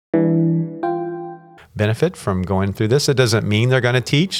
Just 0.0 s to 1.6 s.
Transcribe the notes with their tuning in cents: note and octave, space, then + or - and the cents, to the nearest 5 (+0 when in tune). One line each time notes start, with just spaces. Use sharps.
E3 +0 G3 +40 D4 +0
F4 -15 G5 +0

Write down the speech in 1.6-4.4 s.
benefit from going through this, it doesn't mean they're going to teach.